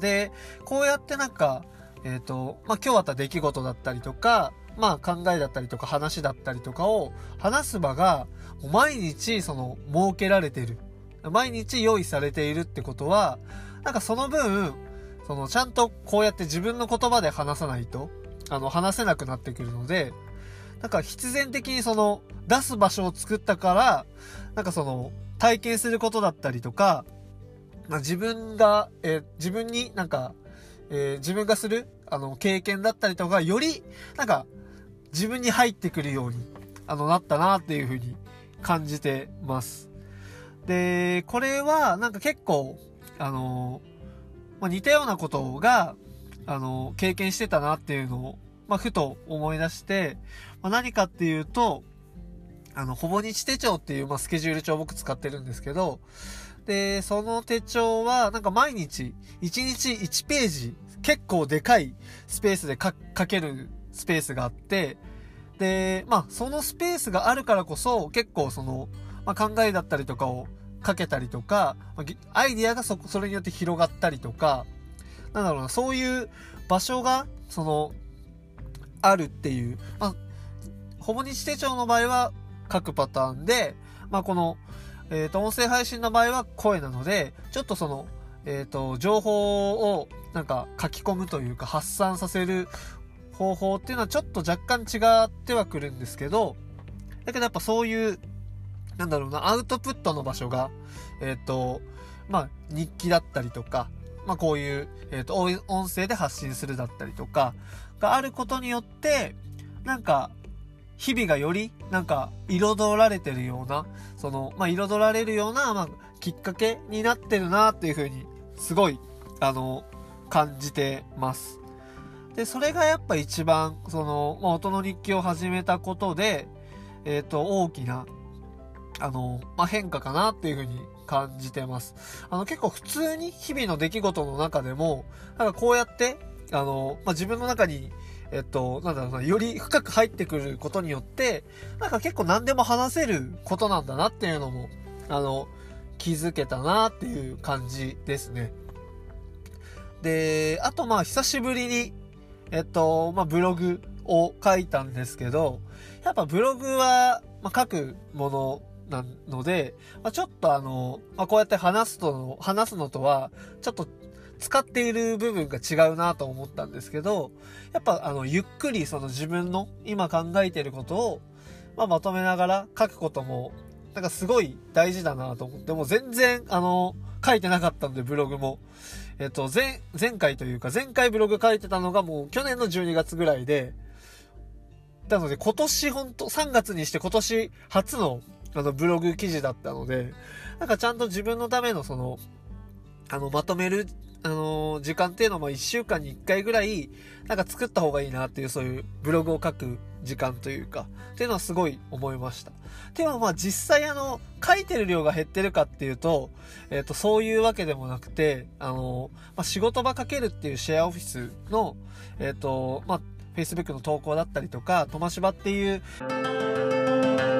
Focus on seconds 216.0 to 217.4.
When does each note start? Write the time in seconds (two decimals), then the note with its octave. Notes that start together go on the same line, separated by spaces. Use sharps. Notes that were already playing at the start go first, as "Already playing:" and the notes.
Already playing: C3 A3
216.09 A4
216.24 C4
216.40 A3
216.55 C3
216.71 A4
216.87 C4
217.03 A3
217.18 C3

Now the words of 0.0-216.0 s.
で、こうやってなんか、えっ、と、まあ、今日あった出来事だったりとか、まあ考えだったりとか話だったりとかを話す場が毎日その設けられてる。毎日用意されているってことは、なんかその分、そのちゃんとこうやって自分の言葉で話さないと、あの話せなくなってくるので、なんか必然的にその出す場所を作ったから、なんかその体験することだったりとか、まあ、自分が、えー、自分になんか、えー、自分がする、あの、経験だったりとか、より、なんか、自分に入ってくるように、あの、なったなっていうふうに感じてます。で、これは、なんか結構、あの、まあ、似たようなことが、あの、経験してたなっていうのを、まあ、ふと思い出して、まあ、何かっていうと、あの、ほぼ日手帳っていう、まあ、スケジュール帳僕使ってるんですけど、で、その手帳は、なんか毎日、1日1ページ、結構でかい スペースで書けるスペースがあって、で、まあ、そのスペースがあるからこそ、結構その、まあ、考えだったりとかをかけたりとか、アイディアがそ、それによって広がったりとか、なんだろうな、そういう場所が、その、あるっていう、まあ、ほぼ日手帳の場合は書くパターンで、まあ、この、えっ、ー、と、音声配信の場合は声なので、ちょっとその、えっ、ー、と、情報をなんか書き込むというか発散させる方法っていうのはちょっと若干違ってはくるんですけど、だけどやっぱそういう、なんだろうな、アウトプットの場所が、えっ、ー、と、まあ、日記だったりとか、まあこういう、えっ、ー、と、音声で発信するだったりとか、があることによって、なんか、日々がより、なんか、彩られてるような、その、まあ、彩られるような、まあ、きっかけになってるなっていうふうに、すごい、あの、感じてます。で、それがやっぱ一番、その、まあ、音の日記を始めたことで、えっ、ー、と、大きな、あの、まあ、変化かなっていうふうに感じてます。あの、結構普通に日々の出来事の中でも、なんかこうやって、あの、まあ、自分の中に、えっと、なんだろうな、より深く入ってくることによって、なんか結構何でも話せることなんだなっていうのも、あの、気づけたなっていう感じですね。で、あとまあ久しぶりに、えっと、まあ、ブログを書いたんですけど、やっぱブログは、まあ、書くものなので、まあ、ちょっとあの、まあ、こうやって話すとの、話すのとは、ちょっと使っている部分が違うなと思ったんですけど、やっぱあの、ゆっくりその自分の今考えていることを、まあ、まとめながら書くことも、なんかすごい大事だなと思って、もう全然、あの、書いてなかったんで、ブログも。えっと、前、前回というか、前回ブログ書いてたのがもう去年の12月ぐらいで、なので今年ほんと、3月にして今年初の あのブログ記事だったので、なんかちゃんと自分のためのその、あの、まとめる、あの、時間っていうのも1週間に1回ぐらい、なんか作った方がいいなっていう、そういうブログを書く時間というか、っていうのはすごい思いました。でもまあ実際あの、書いてる量が減ってるかっていうと、えっ、ー、と、そういうわけでもなくて、あの、まあ、仕事場かけるっていうシェアオフィスの、えっ、ー、と、まあ、Facebook の投稿だったりとか、トマシバっていう、